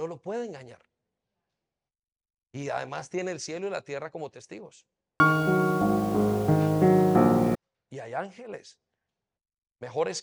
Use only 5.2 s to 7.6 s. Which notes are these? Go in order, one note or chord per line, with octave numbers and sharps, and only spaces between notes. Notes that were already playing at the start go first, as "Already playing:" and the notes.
Already playing: D#3 C#6 F6
F#3
G#1
G#2
D#3
F#3
A#1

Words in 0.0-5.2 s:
lo puede engañar. Y además tiene el cielo y la tierra como testigos.